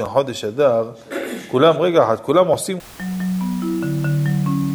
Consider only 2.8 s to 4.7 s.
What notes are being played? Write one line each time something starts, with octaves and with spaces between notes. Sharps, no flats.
F#3
F#3
B3
E4
D3
D3
F#3
C#4